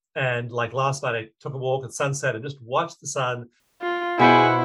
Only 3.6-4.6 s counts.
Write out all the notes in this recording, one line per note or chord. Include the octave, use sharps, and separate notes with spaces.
F4
B2 E4 G#4 B4 C5 F#5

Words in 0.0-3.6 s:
And like last night, I took a walk at sunset and just watched the sun